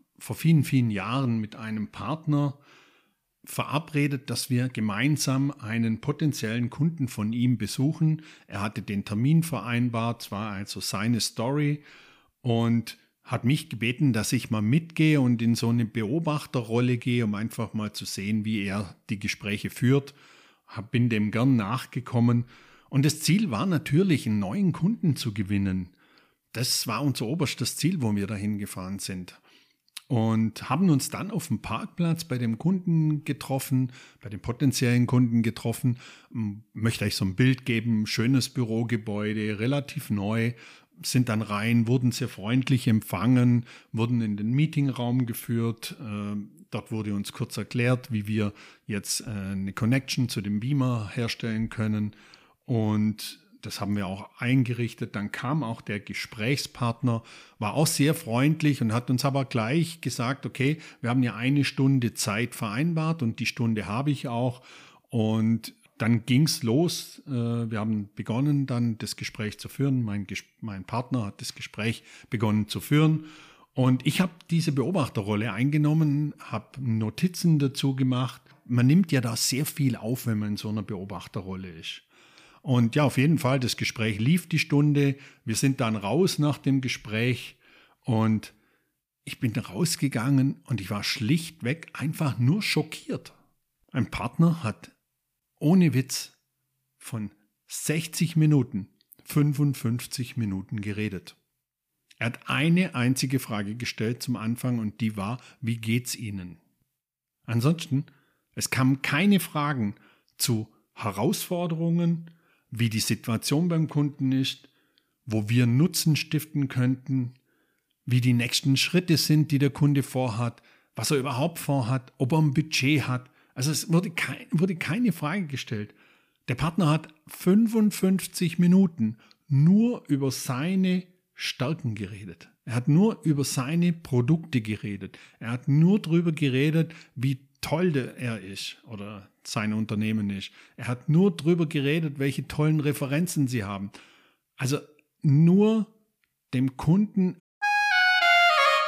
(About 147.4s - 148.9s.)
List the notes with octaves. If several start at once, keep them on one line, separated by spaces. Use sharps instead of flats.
G#5
F#5
F5
D#5
C#5
D#5